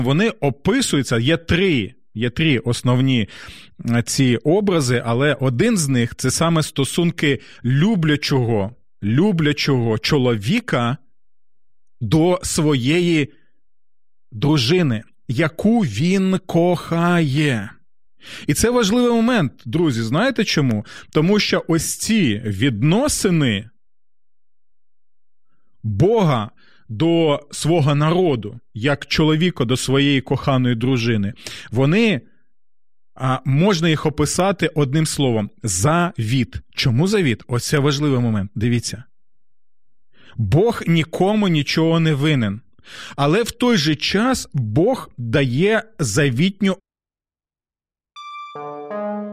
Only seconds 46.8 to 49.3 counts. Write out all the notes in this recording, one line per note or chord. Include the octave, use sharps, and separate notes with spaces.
D6
D3
G#3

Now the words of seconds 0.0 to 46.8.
вони описуються. Є три. Є три основні ці образи, але один з них це саме стосунки люблячого, люблячого чоловіка до своєї дружини, яку він кохає. І це важливий момент, друзі. Знаєте чому? Тому що ось ці відносини Бога до свого народу, як чоловіка до своєї коханої дружини, вони а, можна їх описати одним словом: завіт. Чому завіт? Оце важливий момент. Дивіться. Бог нікому нічого не винен. Але в той же час Бог дає завітню